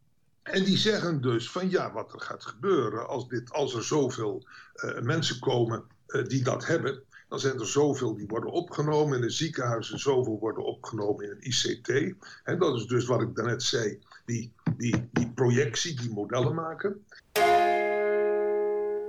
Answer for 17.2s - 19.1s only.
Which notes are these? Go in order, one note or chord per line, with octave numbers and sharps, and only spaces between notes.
G#3 F4